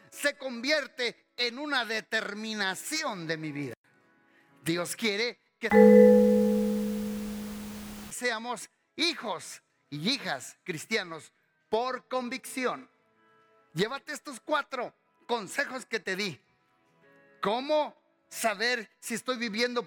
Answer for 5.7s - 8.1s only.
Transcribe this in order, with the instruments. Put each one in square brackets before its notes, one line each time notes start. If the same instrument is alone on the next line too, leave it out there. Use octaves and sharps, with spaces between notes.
[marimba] G#3 A4 B4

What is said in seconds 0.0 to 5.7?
se convierte en una determinación de mi vida. Dios quiere que